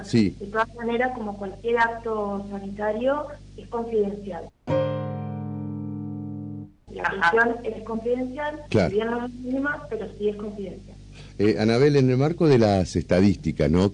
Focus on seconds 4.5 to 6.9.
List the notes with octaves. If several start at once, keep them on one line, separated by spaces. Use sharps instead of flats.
G#2 D3 D4 A#4 C5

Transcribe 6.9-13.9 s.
La atención es confidencial, claro. bien no es mínima, pero sí es confidencial. Eh, Anabel, en el marco de las estadísticas, ¿no?